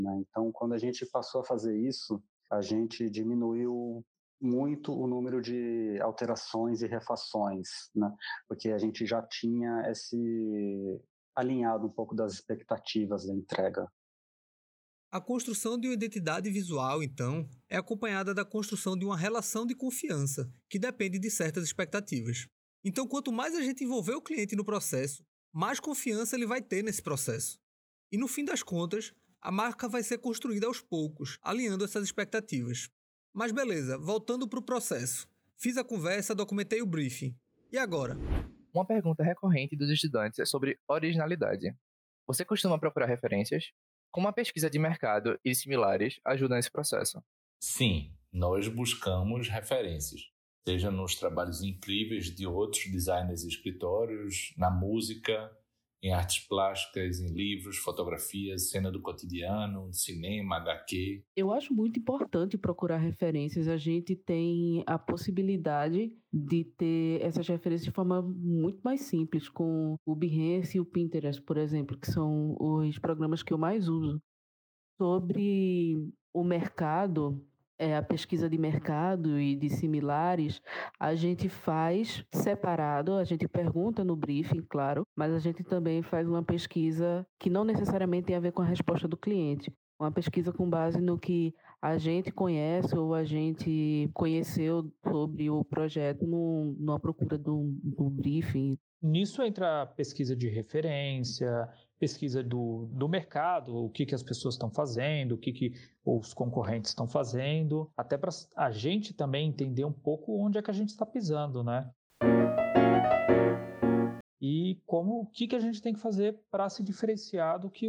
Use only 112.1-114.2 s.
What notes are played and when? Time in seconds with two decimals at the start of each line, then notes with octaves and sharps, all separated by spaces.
112.21 A#2 F#3 A#3 C#4 D5
112.39 D#5
112.58 E5
112.75 A#2 F#3 A#3 C#4 F5
112.93 F#5
113.04 D#5
113.11 E5
113.28 A#2 F#3 A#3 C#4 D5
113.82 A#2 F#3 A#3 C#4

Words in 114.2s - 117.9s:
E como o que, que a gente tem que fazer para se diferenciar do que